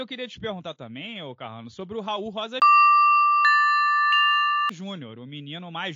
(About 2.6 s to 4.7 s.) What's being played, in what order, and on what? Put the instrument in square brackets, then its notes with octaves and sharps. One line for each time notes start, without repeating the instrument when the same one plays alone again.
[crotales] D6
A6
F7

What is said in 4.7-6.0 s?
Júnior, o menino mais